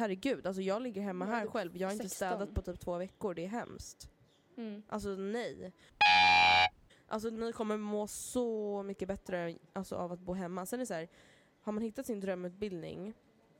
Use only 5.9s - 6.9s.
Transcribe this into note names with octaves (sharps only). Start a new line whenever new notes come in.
F#5 G#5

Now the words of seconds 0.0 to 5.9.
Herregud, alltså jag ligger hemma här själv. Jag har inte 16. städat på typ två veckor, det är hemskt. mm. Alltså nej.